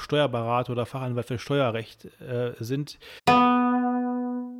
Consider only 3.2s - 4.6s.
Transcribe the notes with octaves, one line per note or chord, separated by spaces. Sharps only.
B3